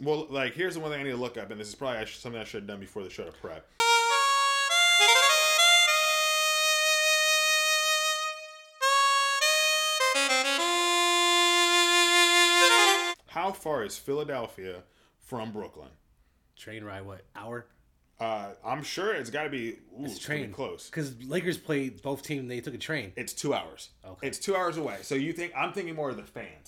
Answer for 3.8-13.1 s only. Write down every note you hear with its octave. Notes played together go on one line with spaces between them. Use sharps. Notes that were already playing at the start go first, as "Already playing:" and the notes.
Already playing: A#4
C#5
F5
G#4
A#4
C5
C#5
D#5
F5
D#5
C#5
D#5
C5
C#4
C4
C#4
F4
C5
A#4
G#4
G4
F4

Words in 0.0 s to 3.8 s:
Well, like here's the one thing I need to look up, and this is probably something I should have done before the show to prep.